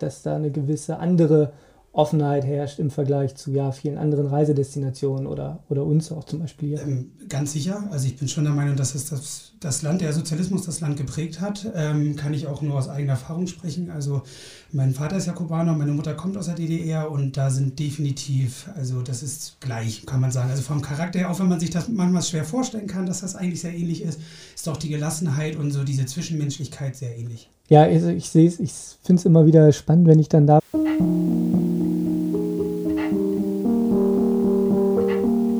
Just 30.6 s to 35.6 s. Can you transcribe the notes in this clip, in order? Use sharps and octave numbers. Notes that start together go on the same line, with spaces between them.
D#4
F3
A#3
F3
D#4
D#4
G#4
G#4
D#4
G3
G3
A#3
G3
A#3
G3
G3
A#4
A#3